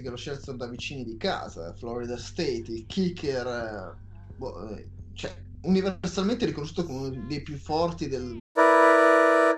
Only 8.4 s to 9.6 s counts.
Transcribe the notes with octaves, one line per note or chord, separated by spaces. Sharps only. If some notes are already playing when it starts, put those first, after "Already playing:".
E4 A#4 B4 D5